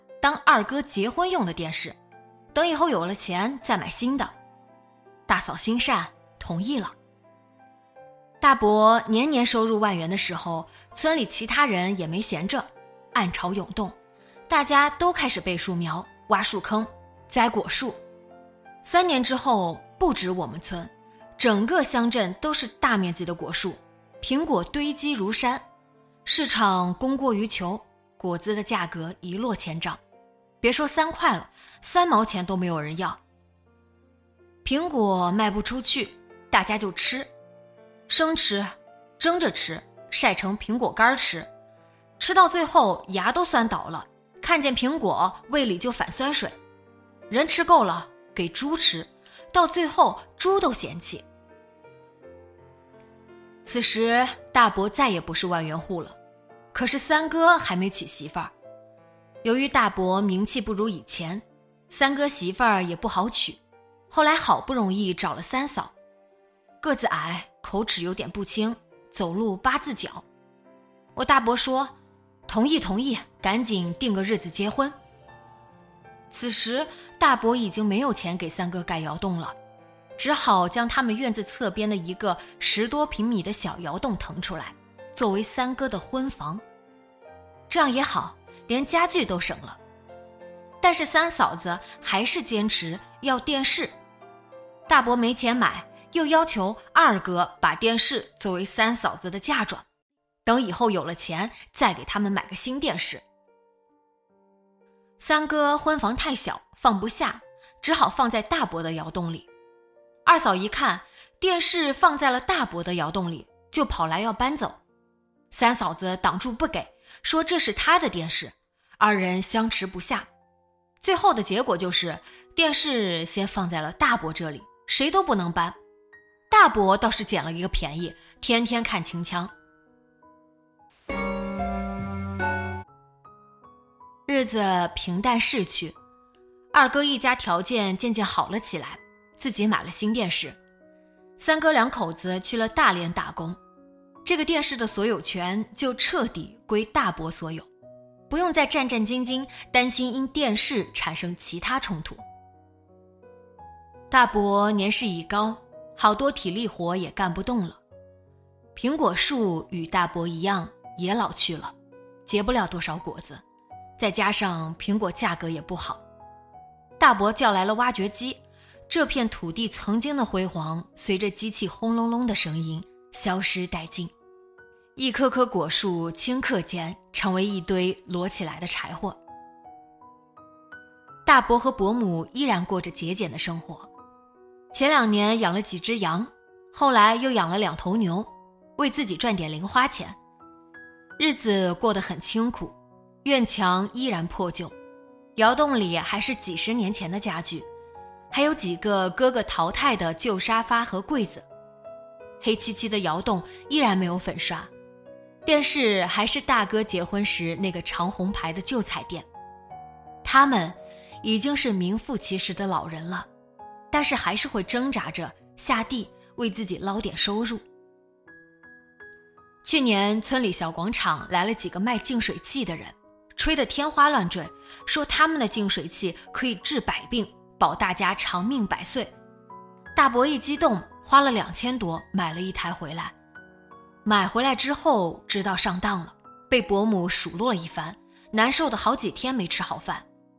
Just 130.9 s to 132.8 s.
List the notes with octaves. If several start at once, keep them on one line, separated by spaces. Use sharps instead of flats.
F1 G3 C#4 A#4 C#5
B1 C5 F5
F#2
F#4 C#5 F5 A5